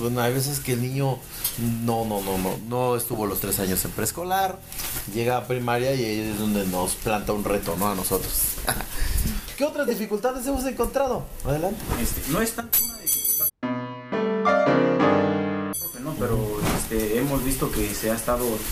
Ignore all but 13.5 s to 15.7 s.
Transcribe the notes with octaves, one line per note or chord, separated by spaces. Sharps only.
B2
G3 A3
D5 D#5 F5 D6
C#3 F3 A#3 C4 D4
G2 D3 D#3 G#4 D5